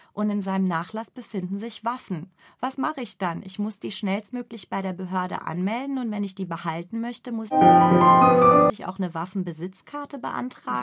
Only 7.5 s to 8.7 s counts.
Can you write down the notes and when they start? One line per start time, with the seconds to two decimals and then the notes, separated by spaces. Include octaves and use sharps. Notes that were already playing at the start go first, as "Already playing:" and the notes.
Already playing: C4 D#4 G5
7.61 F3 G5
7.81 B5
7.91 F3
8.01 C6
8.21 B3 D#6
8.42 D6
8.51 D4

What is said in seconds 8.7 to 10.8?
ich auch eine Waffenbesitzkarte beantragen.